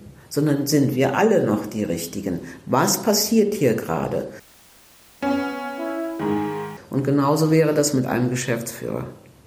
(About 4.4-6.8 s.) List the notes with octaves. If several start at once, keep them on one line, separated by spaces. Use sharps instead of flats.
B3 C#4
E4
G#2 D#3 G#4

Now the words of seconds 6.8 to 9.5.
Und genauso wäre das mit einem Geschäftsführer.